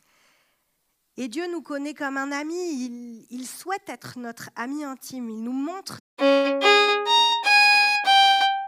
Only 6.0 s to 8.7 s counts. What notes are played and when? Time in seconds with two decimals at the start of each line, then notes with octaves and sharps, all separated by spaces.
6.19 C#4
6.62 G#4
7.07 A#5
7.44 G#5
8.05 G5